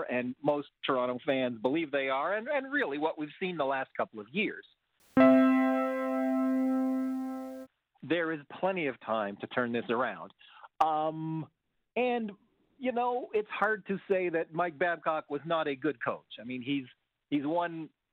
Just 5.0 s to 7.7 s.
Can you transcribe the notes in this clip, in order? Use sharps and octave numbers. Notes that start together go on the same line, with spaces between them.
C4 E5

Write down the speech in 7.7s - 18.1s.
there is plenty of time to turn this around. Um, and you know, it's hard to say that Mike Babcock was not a good coach. I mean, he's he's won